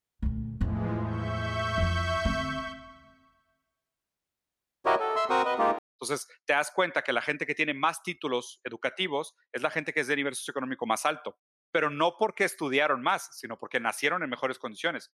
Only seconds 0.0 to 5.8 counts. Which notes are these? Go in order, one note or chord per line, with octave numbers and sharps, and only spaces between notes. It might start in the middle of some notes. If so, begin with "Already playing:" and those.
D2 A#2
E2 A2 E3 F3 G#3
E5 C#6 G6
F2 E3
D3 C4
E4 F#4 G4 A#4 C#5 D#5
A4
E5 C6 E6
C4 F#4 A#4 C5 C#6 D#6
B4 D#5
G#3 A#3 D#4 F4 G4